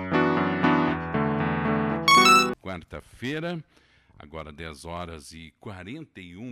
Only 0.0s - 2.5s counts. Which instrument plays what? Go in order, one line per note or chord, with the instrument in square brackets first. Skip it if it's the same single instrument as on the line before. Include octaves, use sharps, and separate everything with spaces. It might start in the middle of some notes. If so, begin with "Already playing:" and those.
Already playing: [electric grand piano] F#2
E3 B3 D4 F#4
F#2
E3 B3 D4 F#4
E2
D3 A3
E2
D3 A3
E3
[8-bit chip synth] C#6
[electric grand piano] G3 B3 F#4
[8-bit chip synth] E6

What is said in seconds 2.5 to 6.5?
quarta-feira, agora 10 horas e 41